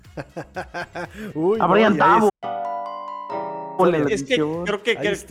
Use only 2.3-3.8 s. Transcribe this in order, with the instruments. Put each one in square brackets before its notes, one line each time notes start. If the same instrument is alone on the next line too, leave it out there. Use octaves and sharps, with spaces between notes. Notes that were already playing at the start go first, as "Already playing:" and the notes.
[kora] G3 B3 D4 [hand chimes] F5
[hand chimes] B5
C6
B5
[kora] C#3 E3 G3 [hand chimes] A#5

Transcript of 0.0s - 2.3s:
a Brian